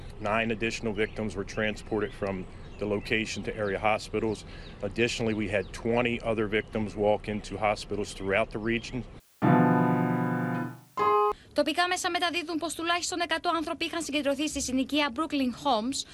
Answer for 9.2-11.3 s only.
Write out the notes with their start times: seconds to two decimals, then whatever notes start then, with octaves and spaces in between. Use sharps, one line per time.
9.42 B2 D3 E3 F3
10.97 G#4 C6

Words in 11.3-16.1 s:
Τοπικά μέσα μεταδίδουν πως τουλάχιστον 100 άνθρωποι είχαν συγκεντρωθεί στη συνοικία Brooklyn Homes,